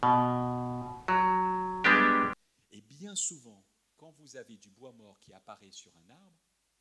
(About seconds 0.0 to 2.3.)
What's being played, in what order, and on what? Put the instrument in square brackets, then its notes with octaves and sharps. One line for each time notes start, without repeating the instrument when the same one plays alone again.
[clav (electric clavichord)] B2
F#3
G3 G#3 B3 D4 G4